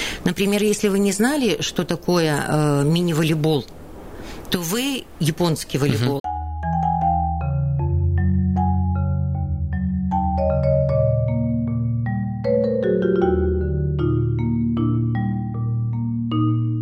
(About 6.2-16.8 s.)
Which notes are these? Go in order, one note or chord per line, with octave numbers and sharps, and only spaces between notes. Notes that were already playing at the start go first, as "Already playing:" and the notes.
D#2 F#5 G#5
E3 G#5
G5
F#5 G#5
D#2 F5 G5
C#3
F2
F#3
F2 F#5 G#5
C#3
D#2
F#3
D#2 G5 A5
C#5 D#5
C#3
C#5 D#5
A#2 C#5 D#5
A#3
A#2
G3
A3 B4 C#5
A#4 C5
F#3 F#4 G#4
F4 G4
F4
D#2 E4 F#4
D3
A#2 D#4 F4
A#3
A#2 D4 E4
G3
A#2
A#3
A#2 D#4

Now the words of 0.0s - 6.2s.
Например, если вы не знали, что такое э, мини-волейбол, то вы японский волейбол.